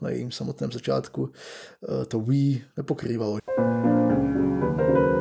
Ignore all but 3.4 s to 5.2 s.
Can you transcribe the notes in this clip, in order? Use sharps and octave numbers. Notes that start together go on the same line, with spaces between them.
C5
A#2 B4
F3 A#3 D4
C#2
C#3 F#3
D#2 B4
A#4 C5
C#3 F#3
B4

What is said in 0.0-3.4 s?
na jejím samotném začátku, uh, to we nepokrývalo